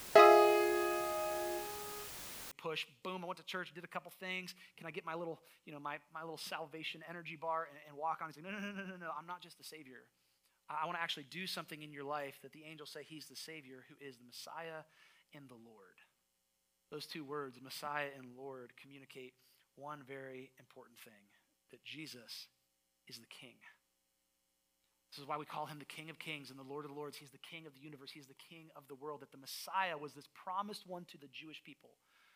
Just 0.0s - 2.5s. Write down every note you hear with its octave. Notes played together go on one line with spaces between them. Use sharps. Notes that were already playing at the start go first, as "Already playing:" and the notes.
F4 G#4 D#5 E5 D#6